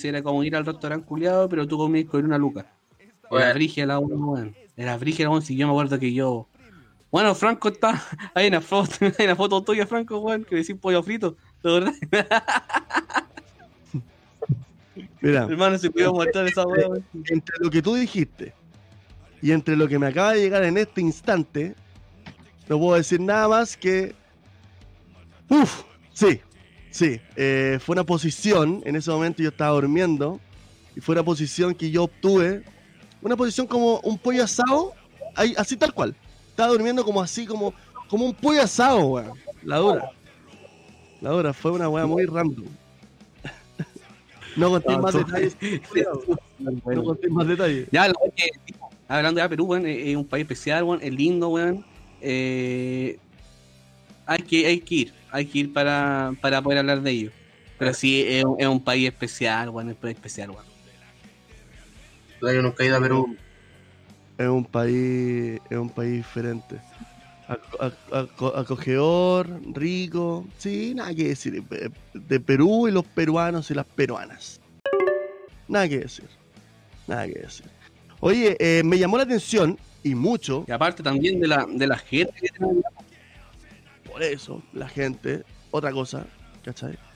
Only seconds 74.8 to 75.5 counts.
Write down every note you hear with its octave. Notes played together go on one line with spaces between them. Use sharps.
C#5
G4
F#4
D5